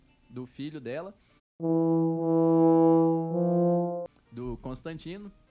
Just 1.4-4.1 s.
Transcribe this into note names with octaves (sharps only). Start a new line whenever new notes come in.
E3
E3
F3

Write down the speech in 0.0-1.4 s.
do filho dela,